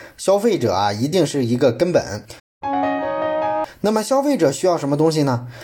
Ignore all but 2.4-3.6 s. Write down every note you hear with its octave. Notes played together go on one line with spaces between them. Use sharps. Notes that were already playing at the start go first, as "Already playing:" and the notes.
C#4 G#5
F#5
D#5
D#4 C#5
D#5
G#5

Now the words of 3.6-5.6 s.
那么消费者需要什么东西呢？